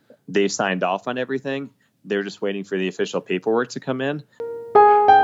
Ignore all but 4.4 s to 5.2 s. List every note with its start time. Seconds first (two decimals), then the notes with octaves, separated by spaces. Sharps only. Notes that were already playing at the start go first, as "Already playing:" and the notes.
Already playing: A#4
4.75 G#4 G#5
5.08 G5